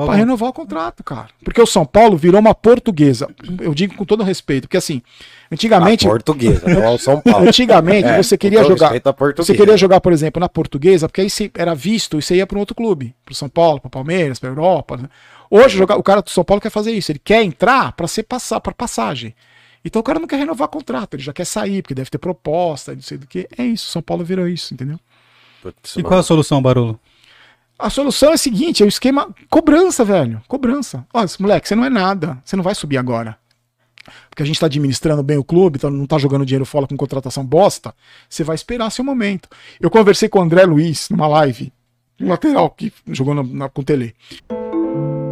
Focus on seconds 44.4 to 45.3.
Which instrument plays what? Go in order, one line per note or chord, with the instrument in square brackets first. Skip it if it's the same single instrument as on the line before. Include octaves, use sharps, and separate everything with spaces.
[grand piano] A3 [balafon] B4
[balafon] E4
[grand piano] C4
[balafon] D3